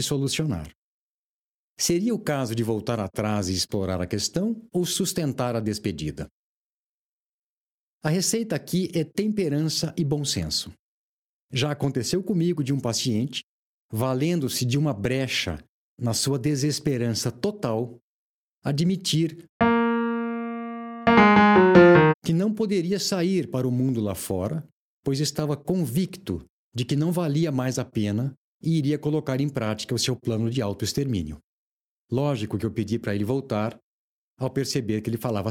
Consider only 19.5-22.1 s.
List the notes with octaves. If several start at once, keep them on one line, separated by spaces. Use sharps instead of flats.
A#3
A#3
G#3
G#3
F#3
F3
D#3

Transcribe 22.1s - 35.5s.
que não poderia sair para o mundo lá fora, pois estava convicto de que não valia mais a pena e iria colocar em prática o seu plano de autoextermínio. Lógico que eu pedi para ele voltar ao perceber que ele falava